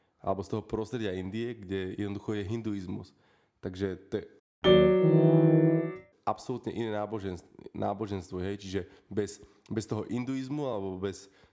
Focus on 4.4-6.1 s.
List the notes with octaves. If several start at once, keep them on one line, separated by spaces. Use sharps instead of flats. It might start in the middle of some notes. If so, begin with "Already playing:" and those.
D#2 F#3 D5 G7
D#3 E3